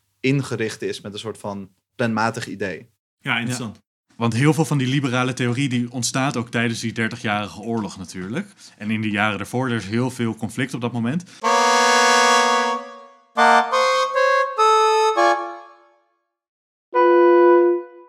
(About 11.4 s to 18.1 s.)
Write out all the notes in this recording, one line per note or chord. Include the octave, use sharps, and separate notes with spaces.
A#3 B3 C#5
A#3 D#5 F#5 A5 C6 D6
C5 C6 C#6 D#6
C5 C#5
A4 D#6 E6
F4 D5 G#5 C#6
F4 B4